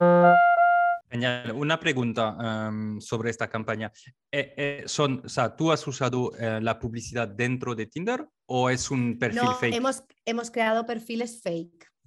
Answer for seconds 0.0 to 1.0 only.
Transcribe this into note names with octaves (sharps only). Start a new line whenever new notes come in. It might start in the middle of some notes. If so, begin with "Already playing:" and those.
Already playing: F3
F5
F5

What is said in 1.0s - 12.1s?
Genial. Una pregunta em, sobre esta campaña. Eh, eh, son, o sea, ¿Tú has usado eh, la publicidad dentro de Tinder o es un perfil no, fake? Hemos, hemos creado perfiles fake.